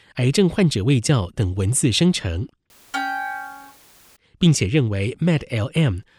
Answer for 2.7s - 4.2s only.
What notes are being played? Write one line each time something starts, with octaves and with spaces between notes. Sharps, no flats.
C#4 G5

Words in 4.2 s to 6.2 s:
并且认为 MedLM